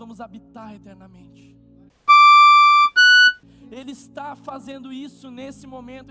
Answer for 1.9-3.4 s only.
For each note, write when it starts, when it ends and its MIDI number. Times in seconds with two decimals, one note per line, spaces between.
2.09 2.85 86
2.97 3.27 90